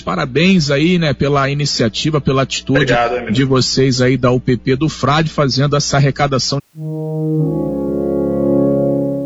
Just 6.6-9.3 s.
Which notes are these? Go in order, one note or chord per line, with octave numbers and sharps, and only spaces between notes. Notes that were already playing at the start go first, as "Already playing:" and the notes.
D#3
C#2 C#3 F3 C#4